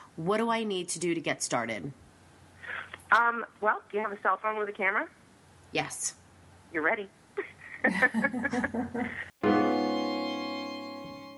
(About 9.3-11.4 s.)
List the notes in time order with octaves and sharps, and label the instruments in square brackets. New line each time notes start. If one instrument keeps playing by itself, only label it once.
[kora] G#2 [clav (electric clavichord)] B3 F4 [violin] C#4 C6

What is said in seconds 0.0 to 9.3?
what do I need to do to get started? Um, well, do you have a cell phone with a camera? Yes. You're ready. it